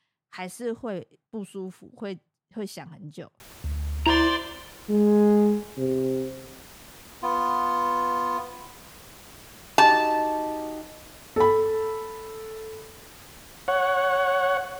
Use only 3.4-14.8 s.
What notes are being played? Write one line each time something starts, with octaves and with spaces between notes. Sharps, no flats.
D2
E4 C5 D5 A#5 C6
G#3
C3
B3 F4
D#4 F#4 G4 A5
A4 B5
C#5 F#5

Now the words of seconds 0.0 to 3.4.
还是会不舒服，会会想很久。